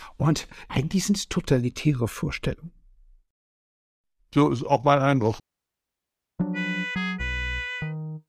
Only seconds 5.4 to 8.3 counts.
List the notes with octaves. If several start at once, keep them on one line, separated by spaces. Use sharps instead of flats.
F3 F#3 D4
B4
F#3 G#4
B1 B4
D#3